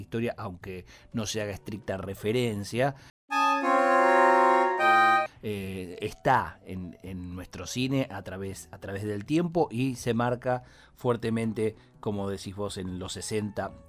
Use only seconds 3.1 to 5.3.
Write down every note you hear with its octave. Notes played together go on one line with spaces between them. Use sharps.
C#4 G#5 A5 D#6
C4 F4 C#5
F#4 A#5
A2 F4 D#5 G5